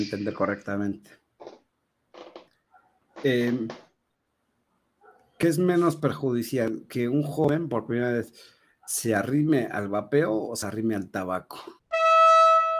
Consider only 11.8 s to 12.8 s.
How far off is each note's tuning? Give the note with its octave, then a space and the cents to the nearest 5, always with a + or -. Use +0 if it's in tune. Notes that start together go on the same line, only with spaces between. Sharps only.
E5 -20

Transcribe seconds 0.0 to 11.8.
a entender correctamente. Eh, ¿Qué es menos perjudicial que un joven por primera vez se arrime al vapeo o se arrime al tabaco?